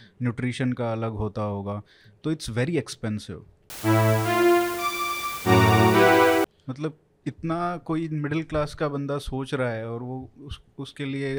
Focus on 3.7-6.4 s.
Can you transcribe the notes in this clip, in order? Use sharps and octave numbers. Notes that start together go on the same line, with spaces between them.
A2 E4
F4
D6
F#2 A2 F#4 A#5 D6
E4 G4 B4 F#5